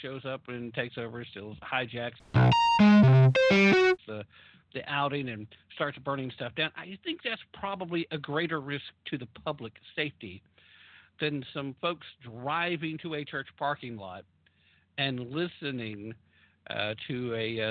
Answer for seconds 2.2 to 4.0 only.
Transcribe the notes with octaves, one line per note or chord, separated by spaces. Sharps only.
B1
A#5
G#3
C3
C5
G3
F#4